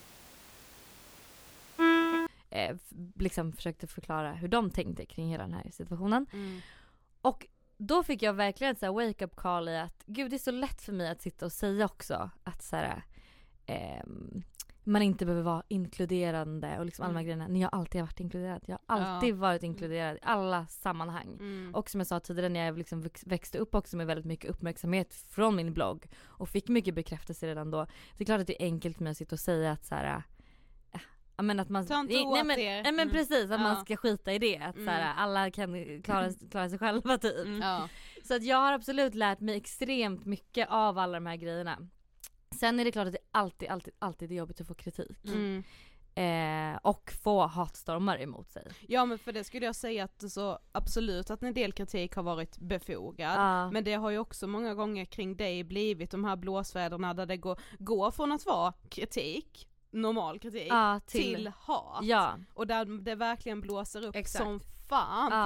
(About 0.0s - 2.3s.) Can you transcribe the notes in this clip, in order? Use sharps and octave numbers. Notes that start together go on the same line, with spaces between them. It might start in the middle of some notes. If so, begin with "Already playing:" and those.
E4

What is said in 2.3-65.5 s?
eh, liksom försökte förklara hur de tänkte kring hela den här situationen. Mm. Och då fick jag verkligen så wake up call i att gud det är så lätt för mig att sitta och säga också att så här, ehm, man inte behöver vara inkluderande och liksom alla de här grejerna. När jag alltid har varit inkluderad. Jag har alltid Ja. varit inkluderad i alla sammanhang. Mm. Och som jag sa tidigare när jag liksom väx- växte upp också med väldigt mycket uppmärksamhet från min blogg och fick mycket bekräftelse redan då. Det är klart att det är enkelt för mig att sitta och säga att så här, ja men att man, Ta inte nej, åt men, er. nej men Mm. precis att man Ja. ska skita i det. Att så här, Mm. alla kan klara, klara sig själva typ. Ja. Så att jag har absolut lärt mig extremt mycket av alla de här grejerna. Sen är det klart att det alltid, alltid, alltid är jobbigt att få kritik. Mm. Eh, och få hatstormar emot sig. ja men för det skulle jag säga att så absolut att en del kritik har varit befogad. Ja. Men det har ju också många gånger kring dig blivit de här blåsväderna där det går, går från att vara kritik, normal kritik, Ja, till, till- hat. Ja. Och där det verkligen blåser upp Exakt. som fan, Ja.